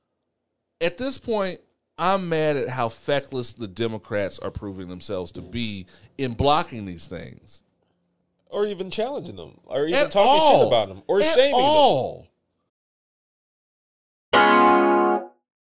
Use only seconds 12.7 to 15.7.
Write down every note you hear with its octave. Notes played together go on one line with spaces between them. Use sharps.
G#3 B3 C#4 F4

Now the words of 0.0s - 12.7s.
At this point, I'm mad at how feckless the Democrats are proving themselves to be in blocking these things. Or even challenging them, or even At talking all. shit about them, or At shaming them. all.